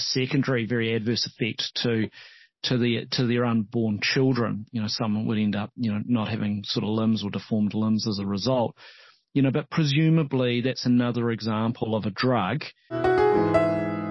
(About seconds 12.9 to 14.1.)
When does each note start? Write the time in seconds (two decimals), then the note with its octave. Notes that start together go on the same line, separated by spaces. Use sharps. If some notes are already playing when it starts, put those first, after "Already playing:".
Already playing: B2 E4 F#4
13.04 F#4
13.18 G#4
13.32 G#2 E3 G#3
13.54 E5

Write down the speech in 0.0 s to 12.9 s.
secondary, very adverse effect to to the to their unborn children. You know, someone would end up, you know, not having sort of limbs or deformed limbs as a result. You know, but presumably that's another example of a drug